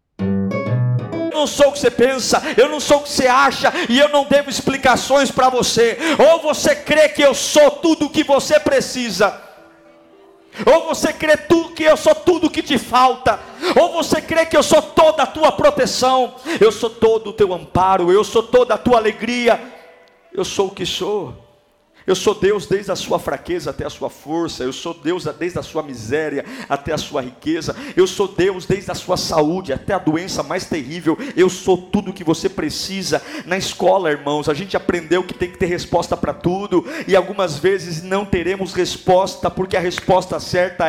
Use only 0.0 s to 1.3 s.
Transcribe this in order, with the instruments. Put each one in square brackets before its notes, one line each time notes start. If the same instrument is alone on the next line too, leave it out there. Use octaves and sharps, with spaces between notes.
[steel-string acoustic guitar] G2
C#5
B2
E2
E4